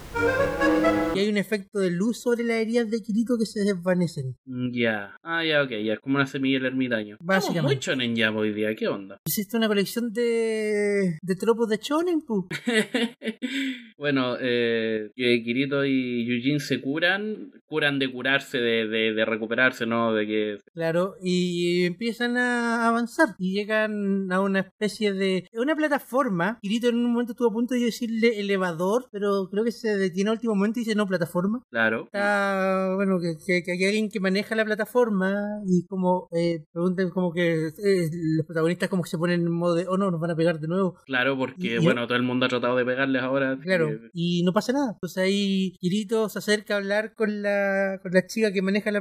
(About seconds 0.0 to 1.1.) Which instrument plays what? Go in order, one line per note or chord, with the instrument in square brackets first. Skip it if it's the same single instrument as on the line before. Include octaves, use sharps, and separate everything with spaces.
[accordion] G2 A#4
C5
E3 C#5
G#2 C#5
E3 E5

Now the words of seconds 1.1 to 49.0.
y hay un efecto de luz sobre las heridas de Kirito que se desvanecen. Mm, Ya. Ah, ya, ok. Ya es como una semilla del ermitaño. Básicamente. Muy chonen ya hoy día. ¿Qué onda? Existe una colección de, de tropos de Chonen, pu. bueno, eh, que Kirito y Yujin se curan, curan de curarse, de, de, de recuperarse, ¿no? De que Claro, y empiezan a avanzar y llegan a una especie de... una plataforma. Kirito en un momento estuvo a punto de decirle elevador, pero creo que se detiene al último momento y dice no, plataforma. Claro. Está, bueno, que, que, que hay alguien que maneja la plataforma y como eh, preguntan como que eh, los protagonistas como que se ponen en modo de, oh no, nos van a pegar de nuevo. Claro, porque, Y- bueno, todo el mundo ha tratado de pegarles ahora. Claro, que- y no pasa nada. Entonces ahí Kirito se acerca a hablar con la, con la chica que maneja la